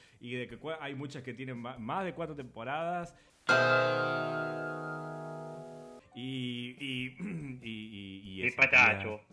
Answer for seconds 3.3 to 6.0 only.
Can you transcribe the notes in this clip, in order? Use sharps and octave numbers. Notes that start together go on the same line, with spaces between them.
B2 D#3 G#4 C5 E5 F#5 C6 F6